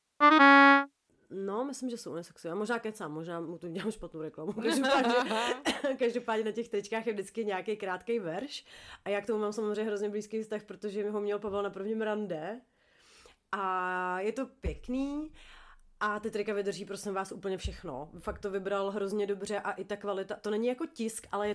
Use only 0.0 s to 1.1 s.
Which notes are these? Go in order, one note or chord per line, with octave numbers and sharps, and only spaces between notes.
D4
D#4
C#4